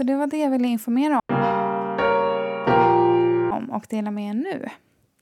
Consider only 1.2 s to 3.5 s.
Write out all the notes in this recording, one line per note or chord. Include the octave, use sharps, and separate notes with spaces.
C#3 G3 A#3
A#4 C#5
A#2 F3 A#3 G4 A#4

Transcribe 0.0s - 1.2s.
det var det jag ville informera